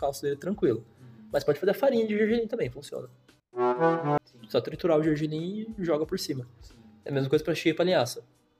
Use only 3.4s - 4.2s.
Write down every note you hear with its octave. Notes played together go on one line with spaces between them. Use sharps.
B2
E3
D3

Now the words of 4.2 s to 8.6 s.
Só triturar o gergelim e joga por cima. É a mesma coisa pra chia e pra linhaça.